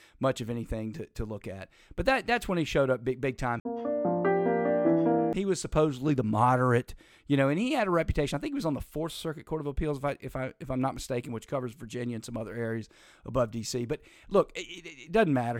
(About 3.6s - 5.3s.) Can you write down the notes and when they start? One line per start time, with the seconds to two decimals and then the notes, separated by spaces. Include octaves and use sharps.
3.65 A#3
3.85 D4
4.05 F3
4.25 G4
4.45 A#3
4.65 D4
4.85 E3
5.05 A#3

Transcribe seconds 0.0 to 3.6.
much of anything to, to look at. But that that's when he showed up big big time.